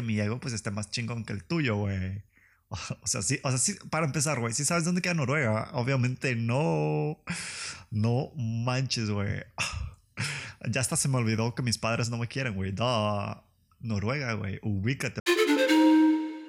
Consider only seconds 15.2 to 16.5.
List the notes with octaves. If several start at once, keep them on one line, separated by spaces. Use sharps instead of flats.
F4
A4
D4
C5
D#4